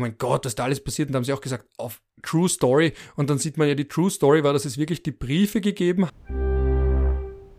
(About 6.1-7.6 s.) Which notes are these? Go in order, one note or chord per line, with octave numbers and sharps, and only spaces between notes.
C2 G4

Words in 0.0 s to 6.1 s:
mein Gott, was da alles passiert. Und da haben sie auch gesagt, auf True Story. Und dann sieht man ja, die True Story war, dass es wirklich die Briefe gegeben